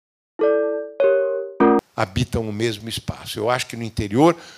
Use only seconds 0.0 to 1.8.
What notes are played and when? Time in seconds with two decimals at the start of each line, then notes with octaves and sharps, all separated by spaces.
0.39 E4 A4 D5
1.00 G4 A#4 C#5
1.60 A3 C#4 F4 A#4